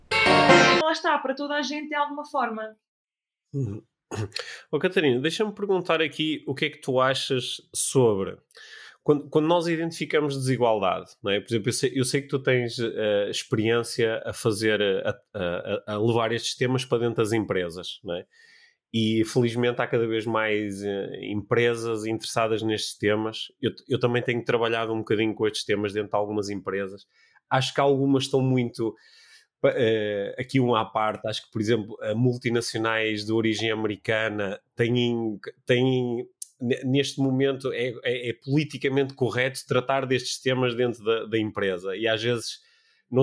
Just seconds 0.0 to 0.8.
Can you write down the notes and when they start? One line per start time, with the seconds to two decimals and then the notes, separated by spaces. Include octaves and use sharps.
0.12 A4 C5 C#5
0.26 D3 F#3 A#3 A#4 D#5
0.49 G3 A3 C4 F4 C5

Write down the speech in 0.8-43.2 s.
lá está, para toda a gente de alguma forma. Uhum. Oh, Catarina, deixa-me perguntar aqui o que é que tu achas sobre quando, quando nós identificamos desigualdade, não é? Por exemplo, eu sei, eu sei que tu tens uh, experiência a fazer, a, a, a, levar estes temas para dentro das empresas, não é? E felizmente há cada vez mais uh, empresas interessadas nestes temas. Eu, eu, também tenho trabalhado um bocadinho com estes temas dentro de algumas empresas. Acho que algumas estão muito. Uh, aqui um à parte, acho que, por exemplo, multinacionais de origem americana têm, têm neste momento é, é, é, politicamente correto tratar destes temas dentro da, da empresa e às vezes não